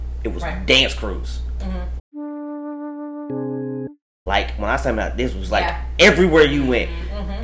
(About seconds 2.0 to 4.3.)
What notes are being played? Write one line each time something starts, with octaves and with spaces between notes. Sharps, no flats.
D4
C3 C4 G#4